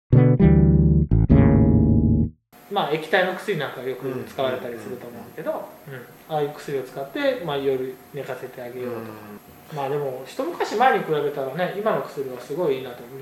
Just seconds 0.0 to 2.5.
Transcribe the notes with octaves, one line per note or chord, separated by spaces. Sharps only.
B2 D3 B3
D2 E3 G3
A1
G#1 D#2 A2 C#3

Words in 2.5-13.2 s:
まあ液体の薬なんかよく使われたりすると思うけど、うん。ああいう薬を使って、まあ、夜寝かせてあげようとか、まあでも一昔前に比べたらね今の薬はすごいいいなと。